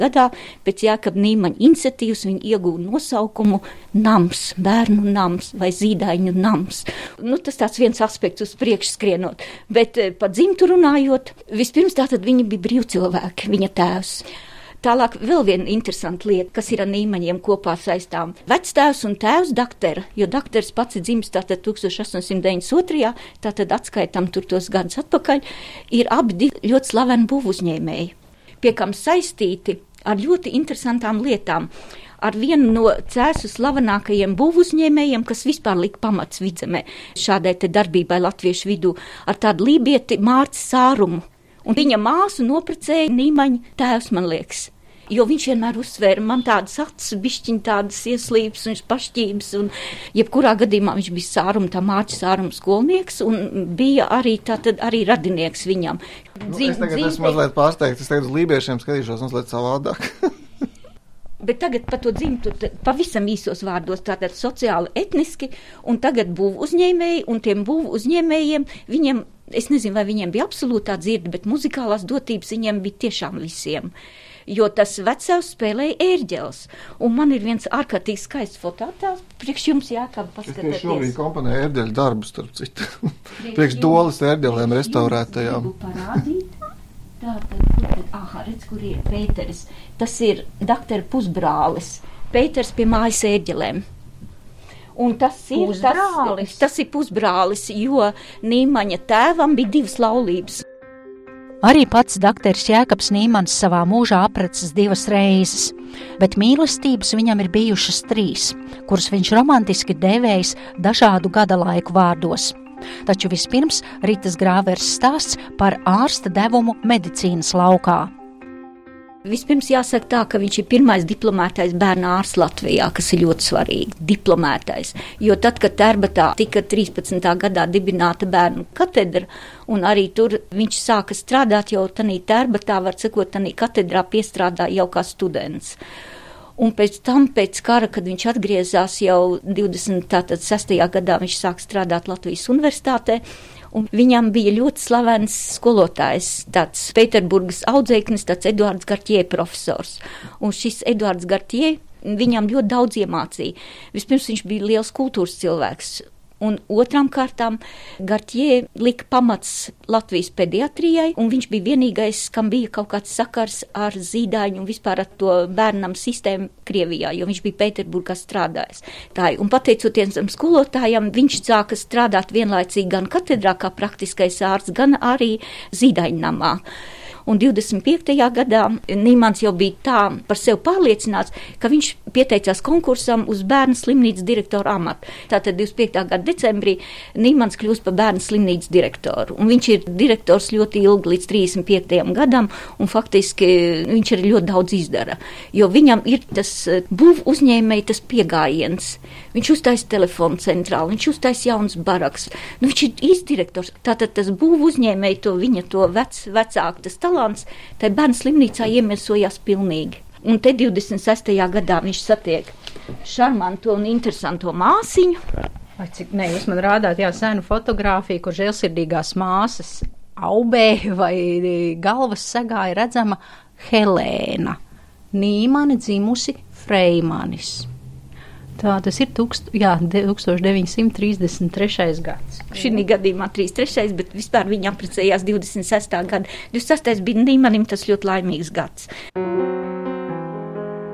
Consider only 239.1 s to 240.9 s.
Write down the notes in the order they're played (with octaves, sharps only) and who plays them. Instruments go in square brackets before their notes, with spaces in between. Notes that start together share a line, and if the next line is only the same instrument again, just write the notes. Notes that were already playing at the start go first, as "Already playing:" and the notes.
[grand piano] F#3 [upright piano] F#4
[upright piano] F4
[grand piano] C4 [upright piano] F#4
[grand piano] F#3
C4
E3
G#3
G#3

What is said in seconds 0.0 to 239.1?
gadā pēc Jākab Nīmaņa iniciatīvas viņi iegūta nosaukumu nams, bērnu nams vai zīdaiņu nams. Nu, tas tāds viens aspekts uz priekšu skrienot, bet eh, par dzimtu runājot, vispirms tātad viņi bija brīvcilvēki, viņa tēvs. Tālāk vēl viena interesanta lieta, kas ir ar Nīmaņiem kopā saistām. Vectēvs un tēvs doktora, jo doktors pats ir dzimis tātad 1892. tātad atskaitam tur tos gadus atpakaļ, ir abi ļoti slaveni būvu uzņēmēji, pie kam saistīti ar ļoti interesantām lietām. Ar vienu no cēsu slavenākajiem būvuzņēmējiem, kas vispār lika pamats vidzemē šādai darbībai latviešu vidū, ar tādu lībieti Mārcis Sārumu. Un viņa māsu noprecēja Nīmaņa tēvs, man liekas. Jo viņš vienmēr uzsvēra man tādas acis, bišķiņa tādas ieslības un pašķības, un jebkurā gadījumā viņš bija sāruma, tā māca sāruma skolnieks, un bija arī, tātad, arī radinieks viņam. Nu, es tagad esmu mazliet pārsteigts, es tagad uz lībiešiem skatīšos mazliet savādāk. Bet tagad par to dzimtu pavisam īsos vārdos, tātad sociāli, etniski, un tagad būvu uzņēmēji, un tiem būvu uzņēmējiem, viņiem, es nezinu, vai viņiem bija absolūtā dzirde, bet muzikālās dotības viņiem bija tiešām visiem. Jo tas vecais spēlēja ērģeles, un man ir viens ārkārtīgi skaists fototēls, priekš jums jākāp Es tieši šobrīd paskatīties. komponēju ērģeļu darbus, starp citu. Priekš dolas ērģelēm restaurētajām. Parādīt. Tā tad, kur tad, aha, redz, kur ir Pēteris. Tas ir doktora pusbrālis. Pēters pie mājas ēģelēm. Un tas ir Pusbrālis? Tas, tas ir pusbrālis, jo Nīmaņa tēvam bija divas laulības. Arī pats doktors Jēkabs Nīmans savā mūžā aprecis divas reizes, bet mīlestības viņam ir bijušas trīs, kuras viņš romantiski devējis dažādu gada laiku vārdos. Taču vispirms Rītas Grāvers stāsts par ārsta devumu medicīnas laukā. Vispirms jāsaka tā, ka viņš ir pirmais diplomētais bērnu ārsts Latvijā, kas ir ļoti svarīgi. Diplomētais. Jo tad, kad Tērbatā tika 13. gadā dibināta bērnu katedra, un arī tur viņš sāka strādāt jau tādā Tērbatā, var sakot, tādā katedrā piestrādā jau kā students. Un pēc tam, pēc kara, kad viņš atgriezās jau 26. gadā, viņš sāk strādāt Latvijas universitātē. Un viņam bija ļoti slavens skolotājs, tāds Pēterburgas audzēknis, tāds Eduards Gartie profesors. Un šis Eduards Gartie viņam ļoti daudz iemācīja. Vispirms viņš bija liels kultūras cilvēks. Un otrām kārtām Gartie lika pamats Latvijas pediatrijai, un viņš bija vienīgais, kam bija kaut kāds sakars ar zīdaiņu un vispār ar to bērnam sistēmu Krievijā, jo viņš bija Pēterburgā strādājis. Tā, un pateicoties tam skolotājam, viņš sāka strādāt vienlaicīgi gan katedrā kā praktiskais ārsts, gan arī zīdaiņnamā un 25. gadā Nīmans jau bija tā par sevi pārliecināts, ka viņš pieteicās konkursam uz bērnu slimnīcas direktora amatu. Tātad 25. gada decembrī Nīmans kļūst par bērnu slimnīcas direktoru, un viņš ir direktors ļoti ilgi līdz 35. gadam, un faktiski viņš arī ļoti daudz izdara, jo viņam ir tas būv uzņēmēji tas piegājiens. Viņš uztaisīja telefonu centrālu, viņš uztaisīja jaunas baraks. Nu, viņš ir izdirektors. Tātad tas būv uzņēmēji to viņa to vec, vecāku, tas talants, tai bērnu slimnīcā iemiesojās pilnīgi. Un te 26. gadā viņš satiek šarmanto un interesanto māsiņu. Vai cik, nē, jūs man rādāt, jā, senu fotografiju, kur žēlsirdīgās māsas aubē vai galvas segā ir redzama Helēna. Nīmane dzimusi Freimanis. Tā tas ir tukst, jā, 1933. gads. Šī gadījumā 33. bet vispār viņa apprecējās 26. gada. 26. bija Nīmanim tas ļoti laimīgs gads.